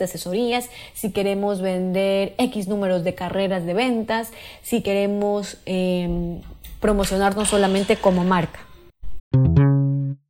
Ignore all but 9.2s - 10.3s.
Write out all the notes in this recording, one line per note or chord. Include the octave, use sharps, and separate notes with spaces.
C3
E2
C#3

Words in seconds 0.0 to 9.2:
asesorías, si queremos vender X números de carreras de ventas, si queremos eh, promocionarnos solamente como marca.